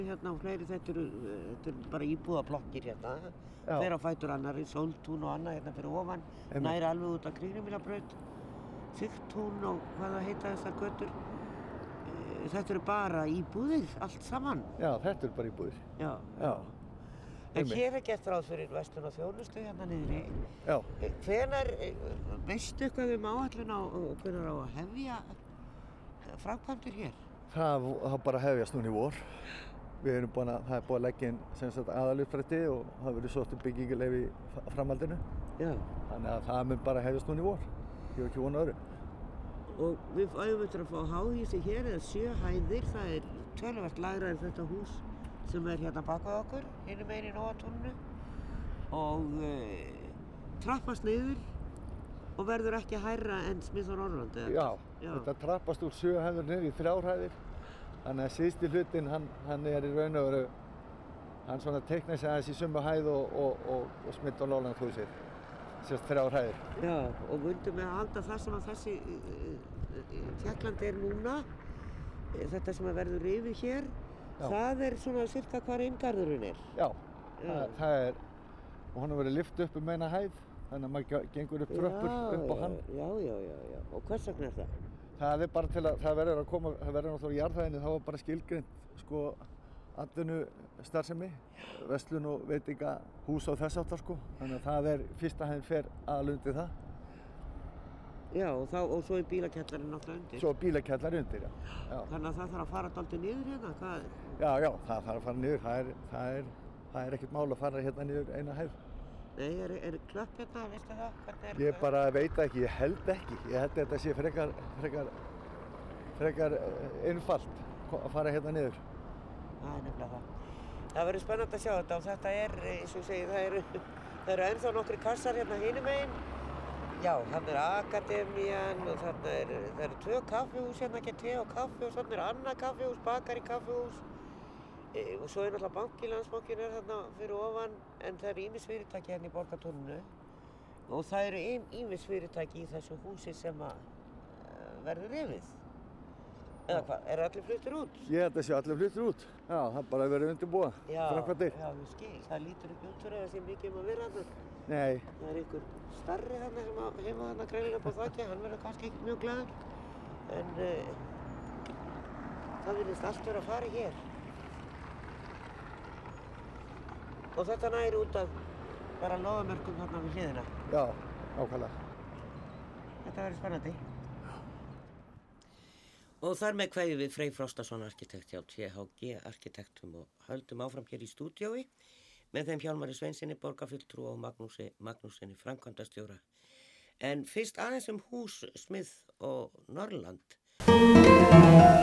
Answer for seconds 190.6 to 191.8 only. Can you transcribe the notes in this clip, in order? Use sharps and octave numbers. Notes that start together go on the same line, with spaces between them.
A#3
E4
C5
F4
E3
E3
F5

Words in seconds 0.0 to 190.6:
hérna og fleiri þetta eru, þetta eru bara íbúðablokkir hérna. Hver á fætur annari, sóltún og annað hérna fyrir ofan, Einmitt. næri alveg út á Kringlumílabraut, Þygtún og hvað það heita þessar götur. Eh, Þetta eru bara íbúðir, allt saman. Já, þetta er bara íbúðir. Já. Já, En Einmitt. hér er gett ráð fyrir vestlun og þjónustu hérna niðri. já. Eh, Hvenar, eh, veistu eitthvað um áallun á, og hvenar á að hefja framkvæmdur hér? Það, það bara hefjast núna í vor. Við erum búin að, það er búin að leggja inn aðalupprætti og það verður sótt um bygginguleif í framhaldinu. Já. Þannig að það mun bara hefjast núna í vor. Ég hef ekki vonað öðru. Og við æfum eftir að fá háhísi hér eða sjö hæðir, það er töluvert lagra en þetta hús sem er hérna bakað okkur, hinum meginn í Nóatúnnu og e, trappast niður og verður ekki hærra en Smith og Norrland eða? Já, Já. þetta trappast úr sjö hefður niður í þrjárhæðir. Þannig að síðsti hlutin, hann, hann er í raun og veru, hann svona teiknar sig aðeins í sömu hæð og, og, og, og smitt og lóland húsið. Sérst þrjárhæðir. Já, og vundum við að halda það sem að þessi tjekkland er núna, þetta sem að verður rifið hér, Já. það er svona cirka hvar inngarðurinn er. Já. Það, það er, og hann har verið lyft upp um eina hæð, þannig að maður ge- gengur upp tröppur upp á hann. Já, já, já, já, og hvers vegna er það? Það er bara til að, það verður að koma, það verður náttúrulega í jarðhæðinni, þá var bara skilgrind, sko, allinu starfsemi, vestlun og veitinga, hús og þess áttar, sko. Þannig að það er, fyrsta hæðin fer aðalundi það, Já, og, þá, og svo er bílakjallarinn náttúrulega undir. svo bílakjallari undir, já. Já, Þannig að það þarf að fara dálítið niður hérna, hvað? já, já það þarf að fara niður, það er, það er, það er Nei, er, er klöpp hérna, veistu það? Hvernig er Ég bara veit það ekki, ég held ekki. Ég held að þetta sé frekar, frekar, frekar eh, einfalt að fara hérna niður. Það er nefnilega það. Það verður spennand að sjá þetta og þetta er, eins og ég segi, það eru, það eru ennþá nokkri kassar hérna hínum einn. Já, hann er Akademían og þarna er, það eru tvö kaffihús hérna, ekki te og kaffi og þarna er annað kaffihús, bakari kaffihús. E, og svo er náttúrulega banki, landsbankin er þarna fyrir ofan, en það eru ímis fyrirtæki hérna í borgartónunu. Og það eru ímis fyrirtæki í þessu húsi sem að uh, verður rifið. Eða hvað, er allir fluttir út? Ég held að sé allir fluttir út. Já, það bara verið undirbúa. Já, já, ég skil. Það lítur ekki út fyrir að það sé mikið um að vera hann. Nei, Það er einhver starri hann sem að heima hann að greinilega upp á þakki. Hann verður kannski ekki mjög glæður. En uh, það vilist allt vera að fara hér. Og þetta næri út af bara loðamörkum þarna við hliðina. já, ákvæmlega. Þetta verður spennandi. Og þar með hverju við Frey Frostason arkitekt hjá THG arkitektum og höldum áfram hér í stúdiói með þeim Hjálmari Sveinsinni, borgarfulltrú og Magnúsi, Magnúsinni Frankvandastjóra. En fyrst aðeins um hús Smith og Norrland